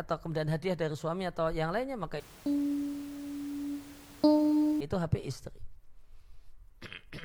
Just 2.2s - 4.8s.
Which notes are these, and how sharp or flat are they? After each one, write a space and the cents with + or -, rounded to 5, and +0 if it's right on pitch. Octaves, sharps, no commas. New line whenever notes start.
D4 -45
D4 +45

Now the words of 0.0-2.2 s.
atau kemudian hadiah dari suami atau yang lainnya maka